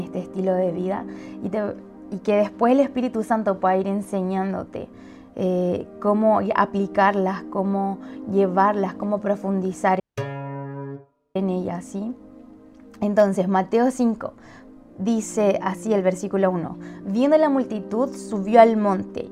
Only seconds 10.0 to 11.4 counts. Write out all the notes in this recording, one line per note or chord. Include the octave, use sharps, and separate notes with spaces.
C#3